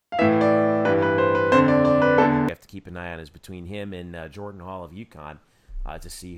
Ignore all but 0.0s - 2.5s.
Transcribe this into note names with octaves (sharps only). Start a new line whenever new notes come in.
F5
A2 E3 E5
D5
G2 E3 B4
B4
C5
B4
F2 D3 C5
D5
D5
B4
E2 D3 A4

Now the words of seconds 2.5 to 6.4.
have to keep an eye on is between him and uh, Jordan Hall of UConn uh, to see